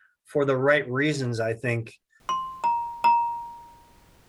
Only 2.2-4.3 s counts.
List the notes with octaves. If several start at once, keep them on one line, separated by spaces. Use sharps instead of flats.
C6
A#5
A#5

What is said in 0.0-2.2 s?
for the right reasons i think.